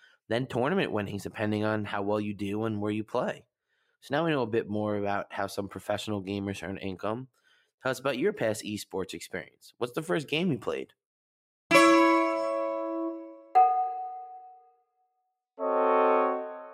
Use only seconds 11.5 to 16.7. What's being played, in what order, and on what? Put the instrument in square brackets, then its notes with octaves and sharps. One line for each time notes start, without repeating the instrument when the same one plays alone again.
[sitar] E4 C#5
[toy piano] A4 A#4 F#5
[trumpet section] C4 F#4 A4 C#5 D#5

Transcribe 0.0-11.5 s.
then tournament winnings, depending on how well you do and where you play. So now we know a bit more about how some professional gamers earn income. Tell us about your past esports experience. What's the first game you played?